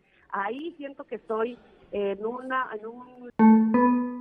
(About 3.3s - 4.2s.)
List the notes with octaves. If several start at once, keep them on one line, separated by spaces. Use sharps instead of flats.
A3
B3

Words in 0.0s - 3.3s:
Ahí siento que estoy en, una, en un